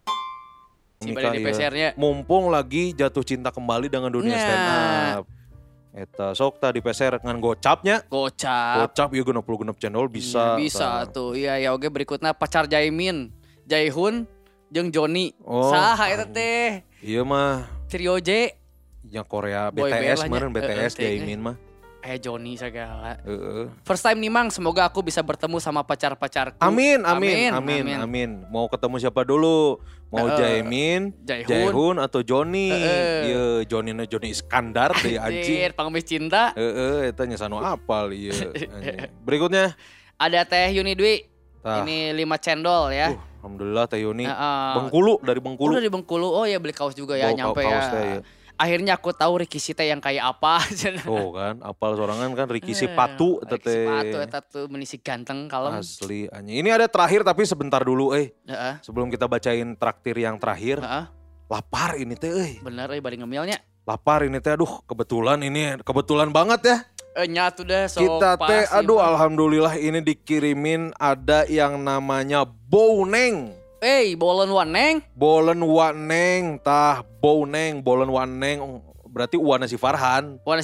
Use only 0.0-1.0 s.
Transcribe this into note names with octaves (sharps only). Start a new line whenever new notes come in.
C6 D6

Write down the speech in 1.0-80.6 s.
di iya. pesernya. Mumpung lagi jatuh cinta kembali dengan dunia Nah. stand up. Eta sok tadi peser ngan gocapnya. Gocap. Gocap ieu genep puluh genep channel bisa. Iya, bisa tah. tuh. Iya ya oke berikutnya pacar Jaimin, Jaihun jeung Joni. Oh. Saha eta teh? Iya mah Trio J yang Korea Boy BTS meren BTS Jaimin mah. Eh Joni segala. Heeh. First time nih Mang, semoga aku bisa bertemu sama pacar-pacarku. Amin, amin, amin, amin, Mau ketemu siapa dulu? Mau Heeh. Jaimin, Jaihun. Jaihun atau? Heeh. Iya, Johnny na Johnny Iskandar teh anjing. Anjir, pengemis cinta. Heeh, eta nya sanu apal ieu. anjing. Berikutnya, Ada Teh Yuni Dwi. Tah. Ini 5 cendol ya. uh, alhamdulillah Teh Yuni. Heeh. Bengkulu dari Bengkulu. Udah di Bengkulu. Oh ya beli kaos juga ya Bawa nyampe kaos ya. teh, ya. Akhirnya aku tahu Ricky Sita yang kayak apa. Oh kan, apal sorangan kan Ricky Eh, Sipatu eta Ricky Sipatu teh. eta tuh menisi ganteng kalem. Asli anjing. Ini ada terakhir tapi sebentar dulu eh. Heeh. Sebelum kita bacain traktir yang terakhir, Heeh. lapar ini teh euy. Bener euy bari ngemilnya. Lapar ini teh aduh kebetulan ini kebetulan banget ya. Eh nyatu deh sok Kita teh aduh Bang. alhamdulillah ini dikirimin ada yang namanya Bouneng. Eh, bolen waneng. Bolen Waneng tah Bouneng, Bolen Waneng berarti Wana si Farhan. Wana